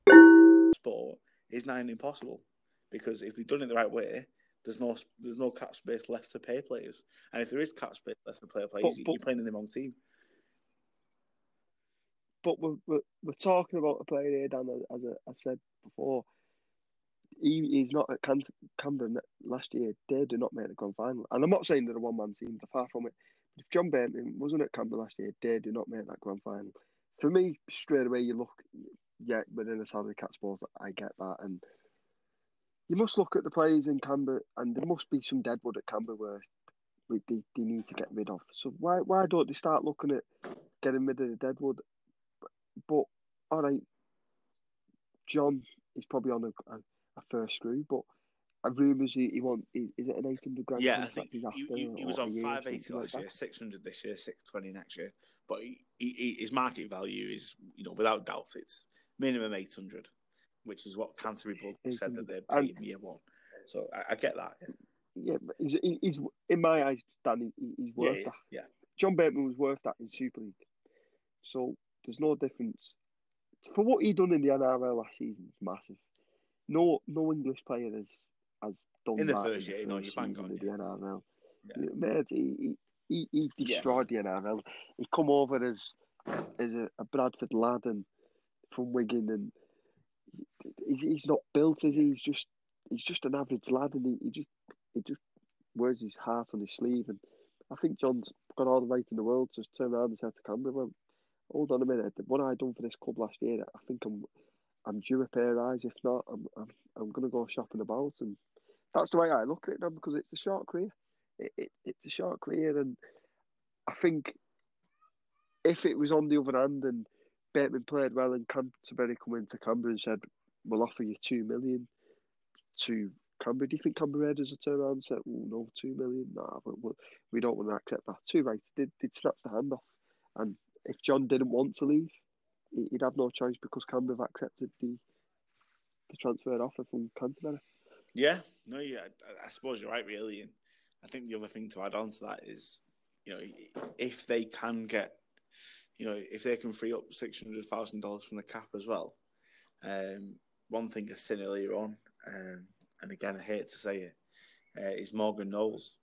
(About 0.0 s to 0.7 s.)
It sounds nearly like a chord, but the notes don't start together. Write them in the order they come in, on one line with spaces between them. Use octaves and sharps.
G4 C5 E4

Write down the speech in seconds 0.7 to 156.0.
sport is nigh impossible because if they've done it the right way, there's no there's no cap space left to pay players, and if there is cap space left to play players, but, but, you're playing in the wrong team. But we're, we're, we're talking about a player here, Dan, as I, I said before. He, he's not at Cam- Canberra last year. They did not make the grand final, and I'm not saying they're a one man team. They're far from it. But if John Bateman wasn't at Canberra last year, they did not make that grand final. For me, straight away, you look, yeah, within a salary cap sport, I get that, and you must look at the players in Canberra, and there must be some deadwood at Canberra where they, they need to get rid of. So why why don't they start looking at getting rid of the deadwood? But, all right, John is probably on a, a, a first screw, but rumours he, he want is, it an eight hundred grand? Yeah, I think he, he, he was on five eighty last like year, six hundred this year, six twenty next year. But he, his market value is, you know, without doubt, it's minimum eight hundred which is what Canterbury said that they're paying year one. So I, I get that. Yeah, yeah he's, he's, in my eyes, Danny, he's worth yeah, that. Yeah. John Bateman was worth that in Super League. So there's no difference. For what he done in the NRL last season, it's massive. No, no English player has has done in the that first year. You know, you bang on the yeah. NRL. Yeah. Mate, he, he, he destroyed yeah. the NRL. He come over as as a, a Bradford lad and from Wigan and he's not built, is he? He's just he's just an average lad, and he, he just he just wears his heart on his sleeve. And I think John's got all the right in the world to turn around and say to Canberra, "Well, hold on a minute. What I done for this club last year, I think I'm I'm due a pair of eyes. If not, I'm I'm, I'm going to go shopping about." And that's the way I look at it now because it's a short career. It, it, it's a short career, and I think if it was on the other hand and Bateman played well and Canterbury come into Canberra and said, we'll offer you two million to Canberra. Do you think Canberra does a turn around and say, oh, no, two million? Nah, but we, we don't want to accept that. Two rights did, did snatch the hand off. And if John didn't want to leave, he'd have no choice because Canberra accepted the the transfer offer from Canterbury. Yeah, no, yeah, I, I suppose you're right, really. And I think the other thing to add on to that is, you know, if they can get, you know, if they can free up six hundred thousand dollars from the cap as well, um, one thing I said earlier on, um, and again, I hate to say it, uh, is Morgan Knowles.